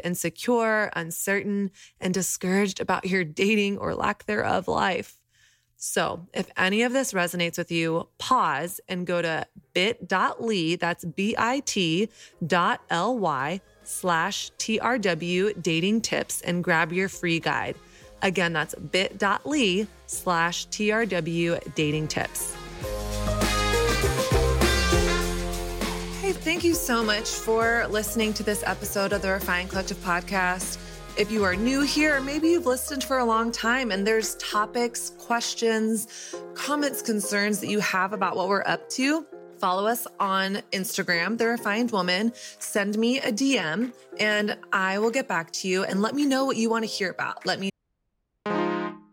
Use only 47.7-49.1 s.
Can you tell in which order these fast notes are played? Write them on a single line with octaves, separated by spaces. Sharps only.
G#3 F3 D#4 F4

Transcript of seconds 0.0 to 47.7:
insecure, uncertain, and discouraged about your dating or lack thereof life. So if any of this resonates with you, pause and go to bit.ly, that's B-I-T dot L-Y slash TRW dating tips and grab your free guide. Again, that's bit.ly slash TRW dating tips. Thank you so much for listening to this episode of the Refined Collective podcast. If you are new here, maybe you've listened for a long time and there's topics, questions, comments, concerns that you have about what we're up to, follow us on Instagram, The Refined Woman. Send me a DM and I will get back to you and let me know what you want to hear about. Let me